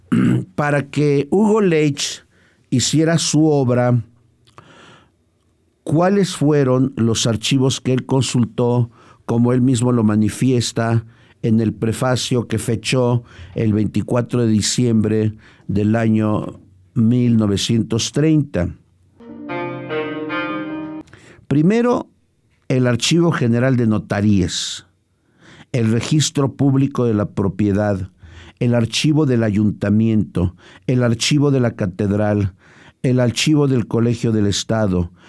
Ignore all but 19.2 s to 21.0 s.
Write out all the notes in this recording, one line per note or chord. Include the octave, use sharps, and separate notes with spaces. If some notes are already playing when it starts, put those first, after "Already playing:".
Already playing: A#3
D4
C3 F3
F3
D#3 D4
D#3
D#3 F3
G3
D#4